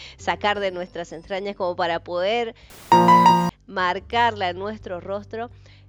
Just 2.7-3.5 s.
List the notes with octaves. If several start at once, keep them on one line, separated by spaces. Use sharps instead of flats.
A#2 F3 A#5
B5
F3 A#5